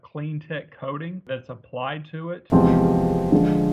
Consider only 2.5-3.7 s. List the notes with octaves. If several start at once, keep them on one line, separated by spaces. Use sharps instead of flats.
E2 C3 F3 G#3 C4
D3 F3 G#3